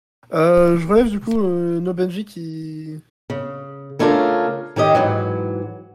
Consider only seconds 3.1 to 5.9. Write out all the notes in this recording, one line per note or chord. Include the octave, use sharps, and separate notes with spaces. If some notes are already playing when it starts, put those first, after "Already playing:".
C#3
C#3 A3 C#4 D4 F4 A#4
D#3 C#4 G4 D#5
G#2 E3 F#3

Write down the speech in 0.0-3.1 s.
Euh, je relève du coup euh, Nobenji qui...